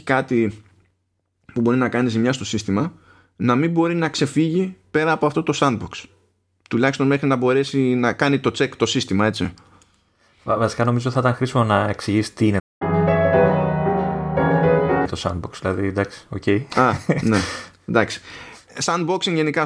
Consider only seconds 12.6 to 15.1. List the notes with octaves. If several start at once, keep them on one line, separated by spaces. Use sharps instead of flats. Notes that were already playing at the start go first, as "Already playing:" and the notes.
F#2 E3 G#4
C#5 E5
C#5
D#2 D#3 F#3 B4 D#5
D#2 D#3 F#3
D#2 C#3 E3 A#4 C#5
G#4 B4
C#3 F#4 A#4